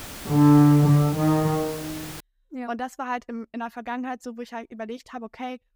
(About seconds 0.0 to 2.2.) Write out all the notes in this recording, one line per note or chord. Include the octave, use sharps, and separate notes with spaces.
D3
D3
D#3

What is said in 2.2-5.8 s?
Ja. Und das war halt im, in der Vergangenheit so, wo ich halt überlegt habe, okay,